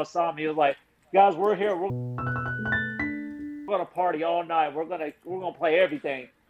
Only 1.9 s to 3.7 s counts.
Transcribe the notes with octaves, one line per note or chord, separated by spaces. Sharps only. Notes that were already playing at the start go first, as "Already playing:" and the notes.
Already playing: B2
B2 E6
F#6
E6
F#6
A3
F#6
A6
D4 B6
D4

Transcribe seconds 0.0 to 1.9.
saw him. He was like, "Guys, we're here. We're